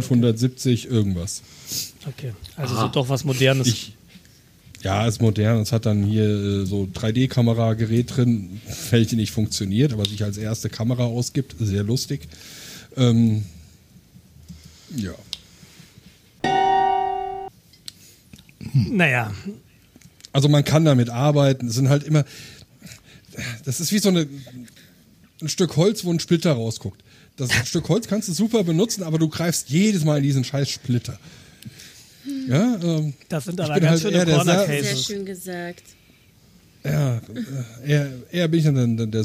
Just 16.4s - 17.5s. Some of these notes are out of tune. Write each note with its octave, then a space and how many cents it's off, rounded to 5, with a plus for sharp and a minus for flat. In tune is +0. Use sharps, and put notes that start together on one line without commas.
G4 -20 F#5 +0 A#5 +10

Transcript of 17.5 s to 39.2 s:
naja, Also man kann damit arbeiten. Es sind halt immer. Das ist wie so eine, ein Stück Holz, wo ein Splitter rausguckt. Das Stück Holz kannst du super benutzen, aber du greifst jedes Mal in diesen scheiß Splitter. Ja, ähm, das sind aber ganz halt schöne eher der Sehr schön gesagt. ja, äh, eher, eher bin ich dann der, der